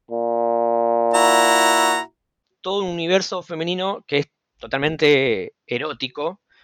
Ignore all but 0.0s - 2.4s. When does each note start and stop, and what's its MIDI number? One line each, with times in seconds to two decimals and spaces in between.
0.11 1.98 46
1.14 2.00 64
1.14 2.00 66
1.14 2.00 82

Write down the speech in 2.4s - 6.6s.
todo un universo femenino que es totalmente erótico